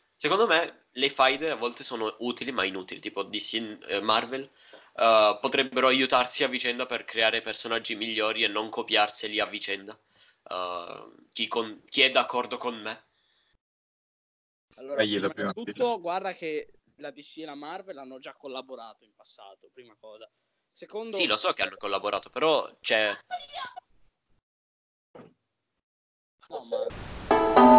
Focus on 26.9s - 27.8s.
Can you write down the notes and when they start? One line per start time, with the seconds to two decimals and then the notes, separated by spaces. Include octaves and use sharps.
27.31 E4 A4
27.56 B3 C4 G4 D#5 A5